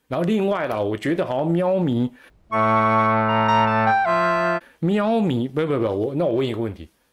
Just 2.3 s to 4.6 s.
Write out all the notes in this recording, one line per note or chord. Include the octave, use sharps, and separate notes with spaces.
A2 A3 C#6
A#5
A#5
A5
G5
F3 F4 E5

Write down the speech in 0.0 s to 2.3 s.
然后另外啦，我觉得好像喵咪，